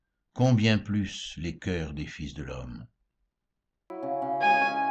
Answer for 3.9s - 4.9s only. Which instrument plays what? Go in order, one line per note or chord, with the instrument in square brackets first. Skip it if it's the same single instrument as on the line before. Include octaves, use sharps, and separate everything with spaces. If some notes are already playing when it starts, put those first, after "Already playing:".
Already playing: [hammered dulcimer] F#3 E4
C#3
C#3
[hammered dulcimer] G#3 [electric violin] G#5
[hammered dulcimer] C#4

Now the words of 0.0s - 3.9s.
combien plus les cœurs des fils de l'homme.